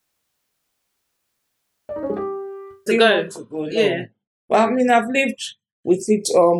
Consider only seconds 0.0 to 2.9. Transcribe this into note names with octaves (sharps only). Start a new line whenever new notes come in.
D5
D#4
C#4
G#3
G4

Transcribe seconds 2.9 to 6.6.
to didn't go. want to go. No. Yeah. But I mean, I've lived with it all